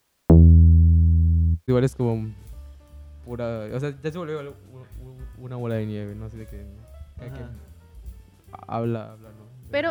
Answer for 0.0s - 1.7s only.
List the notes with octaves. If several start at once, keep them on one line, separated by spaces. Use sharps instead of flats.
E2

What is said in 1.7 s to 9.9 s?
igual es como pura... O sea, ya se volvió una bola de nieve, ¿no? Así de que... habla, habla, ¿no? De- Pero